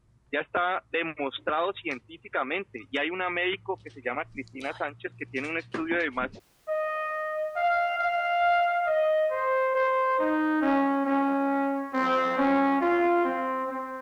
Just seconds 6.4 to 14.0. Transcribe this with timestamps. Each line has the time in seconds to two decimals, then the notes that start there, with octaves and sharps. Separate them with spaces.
6.68 D#5
7.56 F5
7.99 F5
8.86 D#5
9.31 C5
9.75 C5
10.19 D#4
10.62 C#4
11.06 C#4
11.93 C4
12.37 C#4
12.81 F4
13.24 C4
13.69 C4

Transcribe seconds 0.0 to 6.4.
ya está demostrado científicamente. Y hay una médico que se llama Cristina Sánchez que tiene un estudio de más